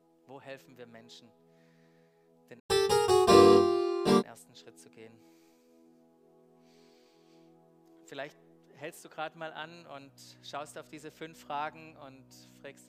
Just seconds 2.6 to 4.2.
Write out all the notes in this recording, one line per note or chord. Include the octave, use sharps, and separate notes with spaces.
G4 A4
G#4 A#4
F#4 G#4
G2 D3 G3 A#3 F4 G4
D3 G3 A#3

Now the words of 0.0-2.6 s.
Wo helfen wir Menschen, den